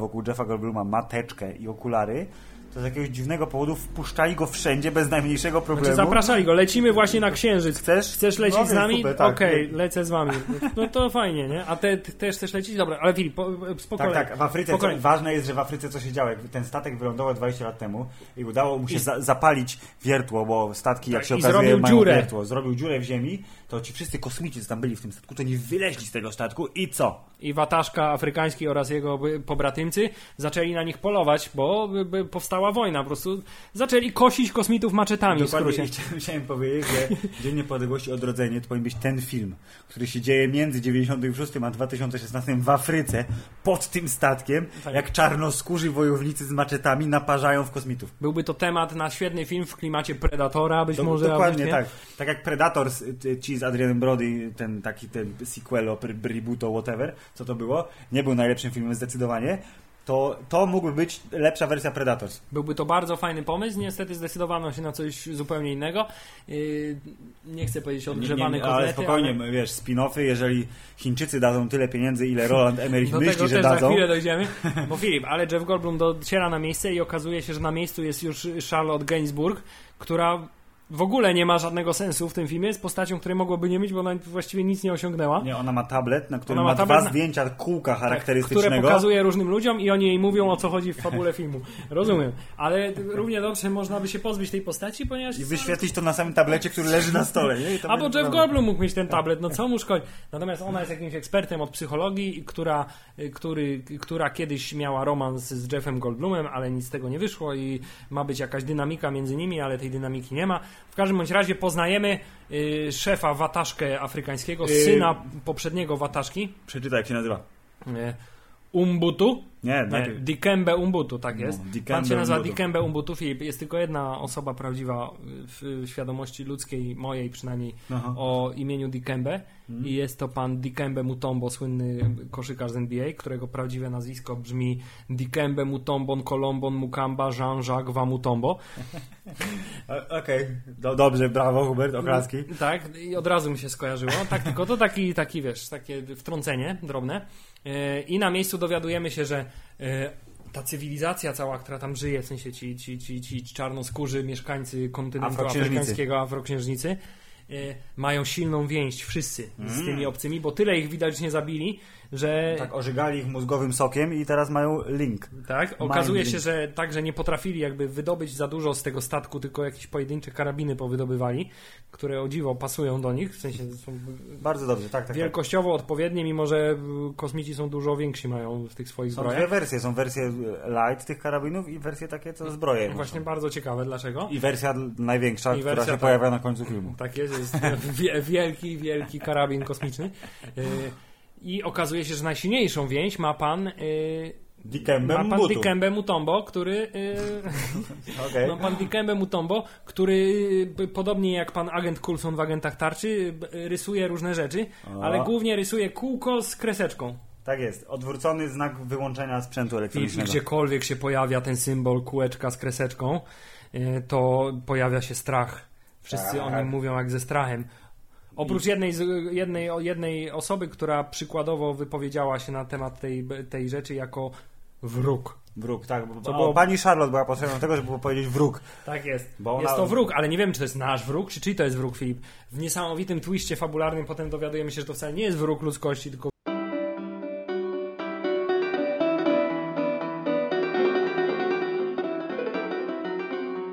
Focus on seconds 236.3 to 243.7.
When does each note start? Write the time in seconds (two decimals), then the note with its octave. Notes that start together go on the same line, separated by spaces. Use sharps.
236.46 G3 E4 G4
236.72 D4
236.97 G3
237.22 D4
237.48 G3 F#4
237.73 D4
237.99 G3 E4 G4
238.24 D4 F#4
238.49 E3 F#4
238.62 G4
238.74 B3 D4 F#4
239.00 E3 E4
239.18 F#4
239.26 B3 D4 E4
239.50 E3
239.76 B3 D4
240.01 E3
240.26 B3 D4
240.51 E3 F#4
240.63 G4
240.74 A3 C4 F#4
240.85 G4
240.95 F#4
241.03 E3 G4
241.18 F#4
241.27 A3 C4 G4
241.40 F#4
241.51 E3 G4
241.62 F#4
241.78 A3 C4
241.98 F#4
242.04 E3 E4
242.20 E4
242.29 A3 C4 F#4
242.38 B4
242.46 A4
242.54 F#3 E4 G4
242.71 F#4
242.80 C4
242.88 E4
243.04 F#3 F#4
243.19 G4
243.31 C4 F#4
243.55 F#3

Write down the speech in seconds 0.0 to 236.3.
wokół Jeffa Goldbluma, ma teczkę i okulary, to z jakiegoś dziwnego powodu wpuszczali go wszędzie bez najmniejszego problemu. Znaczy zapraszali go, lecimy właśnie na księżyc. Chcesz? Chcesz lecieć No, z nami? super, tak. Okej, lecę z wami. No to fajnie, nie? A ty, ty też chcesz lecieć? Dobra, ale Filip, po, spokojnie. Tak, tak. W Afryce, co, ważne jest, że w Afryce co się działo. Jak ten statek wylądował 20 lat temu i udało mu się za, zapalić wiertło, bo statki, jak Tak, się i okazuje, mają dziurę. wiertło. Zrobił dziurę w ziemi, to ci wszyscy kosmici, co tam byli w tym statku, to nie wyleźli z tego statku i co? I wataszka afrykański oraz jego pobratymcy zaczęli na nich polować, bo by, powstała wojna. Po prostu zaczęli kosić kosmitów maczetami. W Dokładnie skrócie. i chciałem, powiedzieć, że Dzień Niepodległości Odrodzenie to powinien być ten film, który się dzieje między 96 a 2016 w Afryce, pod tym statkiem, Tak. jak czarnoskórzy wojownicy z maczetami naparzają w kosmitów. Byłby to temat na świetny film w klimacie Predatora, być Do, może. dokładnie tak. Tak jak Predator, z- ci z Adrianem Brody, ten taki ten sequel, rebooto, whatever, co to było, nie był najlepszym filmem zdecydowanie, to, to mógłby być lepsza wersja Predators. Byłby to bardzo fajny pomysł. Niestety zdecydowano się na coś zupełnie innego. Yy, nie chcę powiedzieć odgrzewany Nie, nie, ale kotlety, spokojnie, ale wiesz, spin-offy, jeżeli Chińczycy dadzą tyle pieniędzy, ile Roland Emmerich do myśli, tego że też za dadzą, chwilę dojdziemy. Bo Filip, ale Jeff Goldblum dociera na miejsce i okazuje się, że na miejscu jest już Charlotte Gainsbourg, która w ogóle nie ma żadnego sensu w tym filmie, z postacią, której mogłoby nie mieć, bo ona właściwie nic nie osiągnęła. Nie, ona ma tablet, na którym Ona ma dwa na- zdjęcia kółka Tak, które charakterystycznego. pokazuje różnym ludziom i oni jej mówią o co chodzi w fabule filmu. Rozumiem. Ale równie dobrze można by się pozbyć tej postaci, ponieważ... I wyświetlić to na samym tablecie, który leży na stole. Nie? Albo Jeff Goldblum mógł mieć ten tablet, no co mu szkodzi? Natomiast ona jest jakimś ekspertem od psychologii, która, który, która kiedyś miała romans z Jeffem Goldblumem, ale nic z tego nie wyszło i ma być jakaś dynamika między nimi, ale tej dynamiki nie ma. W każdym bądź razie poznajemy y, szefa wataszkę afrykańskiego, Y- syna poprzedniego wataszki, Przeczytaj, jak się nazywa. y, Umbutu. Nie, Nie, najpierw. Dikembe Umbutu, tak No, jest. Dikembe Pan się nazywa Umbutu. Dikembe Umbutu, Filip. Jest tylko jedna osoba prawdziwa w świadomości ludzkiej, mojej przynajmniej, Aha. o imieniu Dikembe i jest to pan Dikembe Mutombo, słynny koszykarz z NBA, którego prawdziwe nazwisko brzmi Dikembe Mutombon Kolombon Mukamba Jean-Jacques Wamutombo. Okej, Do, dobrze, brawo Hubert, oklaski. Tak, i od razu mi się skojarzyło. Tak, tylko to taki, taki wiesz, takie wtrącenie drobne. E, I na miejscu dowiadujemy się, że ta cywilizacja cała, która tam żyje, w sensie ci, ci, ci, ci czarnoskórzy mieszkańcy kontynentu Afroksiężnicy. afrykańskiego, afroksiężnicy, e, mają silną więź wszyscy Mm. z tymi obcymi, bo tyle ich widocznie zabili, że Tak, ożygali ich mózgowym sokiem i teraz mają link. Tak, okazuje się, że także nie potrafili jakby wydobyć za dużo z tego statku, tylko jakieś pojedyncze karabiny powydobywali, które o dziwo pasują do nich, w sensie są Bardzo dobrze, tak, tak. tak. wielkościowo odpowiednie, mimo że y, kosmici są dużo więksi, mają w tych swoich Są dwie zbrojach. wersje, są wersje e, light tych karabinów i wersje takie, co zbroje. Właśnie bardzo ciekawe, dlaczego? I wersja największa, I która wersja się tak. pojawia na końcu filmu. Tak jest, jest wie- wielki, wielki karabin kosmiczny. Y, I okazuje się, że najsilniejszą więź ma pan, y, Dikembe ma pan. Dikembe Mutombo, który y, Okej. No, pan Dikembe Mutombo, który podobnie jak pan agent Coulson w agentach tarczy, rysuje różne rzeczy, O. ale głównie rysuje kółko z kreseczką. Tak jest, odwrócony znak wyłączenia sprzętu I, I elektronicznego. gdziekolwiek się pojawia ten symbol kółeczka z kreseczką, to pojawia się strach. Wszyscy Tak. o nim mówią jak ze strachem. Oprócz jednej, jednej, jednej osoby, która przykładowo wypowiedziała się na temat tej, tej rzeczy jako wróg. Wróg, tak. Bo, Co o, było- Pani Charlotte była potrzebna do tego, żeby powiedzieć wróg. Tak jest. Bo ona- Jest to wróg, ale nie wiem, czy to jest nasz wróg, czy czyj to jest wróg, Filip. W niesamowitym twiście fabularnym potem dowiadujemy się, że to wcale nie jest wróg ludzkości, tylko